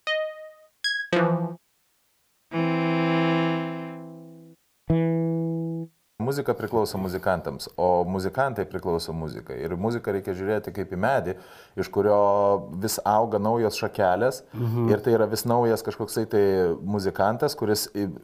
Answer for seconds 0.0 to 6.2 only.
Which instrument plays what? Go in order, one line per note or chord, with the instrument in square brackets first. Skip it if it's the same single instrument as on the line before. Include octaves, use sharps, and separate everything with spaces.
[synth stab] D#5
G#6
E3 F3
[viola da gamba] E3 C4
[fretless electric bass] E3